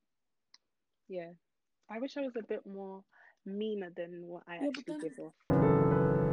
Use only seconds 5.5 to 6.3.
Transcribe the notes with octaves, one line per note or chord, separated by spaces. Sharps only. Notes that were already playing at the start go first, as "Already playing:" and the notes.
Already playing: G#1 F#2 C#3 E3 B4
A4
B4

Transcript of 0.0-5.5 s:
Yeah. I wish I was a bit more meaner than what I Yeah, actually give off.